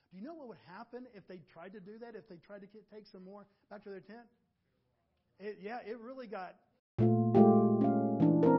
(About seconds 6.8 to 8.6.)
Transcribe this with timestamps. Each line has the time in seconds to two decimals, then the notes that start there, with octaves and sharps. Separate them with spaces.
6.98 A#2 A3 F4
7.35 G#3 A3 F4 G4
7.81 C#4 F5
8.20 E3 D4
8.43 C4 A#4